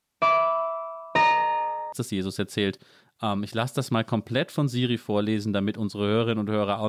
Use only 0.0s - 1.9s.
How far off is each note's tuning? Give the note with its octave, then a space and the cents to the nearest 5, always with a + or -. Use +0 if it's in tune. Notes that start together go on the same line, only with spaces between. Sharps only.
E5 +0 B5 +0 D6 -15
A4 -40 D#5 -35 A#5 +0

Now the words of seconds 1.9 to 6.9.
das Jesus erzählt. Ähm, ich lasse das mal komplett von Siri vorlesen, damit unsere Hörerinnen und Hörer auch